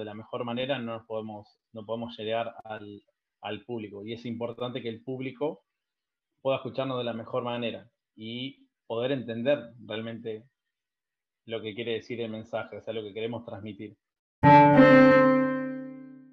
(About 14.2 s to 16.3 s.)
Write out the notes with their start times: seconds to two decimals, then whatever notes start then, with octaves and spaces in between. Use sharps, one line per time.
14.43 D3
14.75 C4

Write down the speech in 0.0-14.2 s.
la mejor manera, no, podemos, no podemos llegar al, al público. Y es importante que el público pueda escucharnos de la mejor manera y poder entender realmente lo que quiere decir el mensaje, o sea, lo que queremos transmitir.